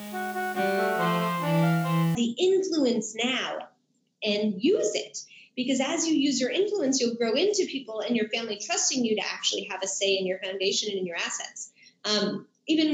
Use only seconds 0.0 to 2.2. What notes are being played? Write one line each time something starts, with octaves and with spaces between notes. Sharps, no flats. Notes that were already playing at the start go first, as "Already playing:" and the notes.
Already playing: G#3
F#4
F#4
G3 F#4
A3
F3 C5
C5
E3 D4
F5
E3 C5